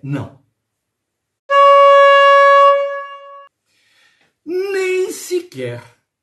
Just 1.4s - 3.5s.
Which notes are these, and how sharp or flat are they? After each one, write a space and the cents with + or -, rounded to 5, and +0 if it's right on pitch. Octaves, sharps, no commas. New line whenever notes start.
C#5 +20